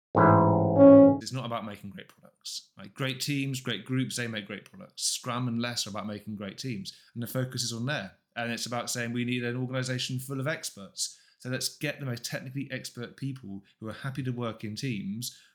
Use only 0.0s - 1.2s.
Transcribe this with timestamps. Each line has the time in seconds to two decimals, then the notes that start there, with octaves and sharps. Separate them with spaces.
0.15 A1 G#2 E4
0.77 C#4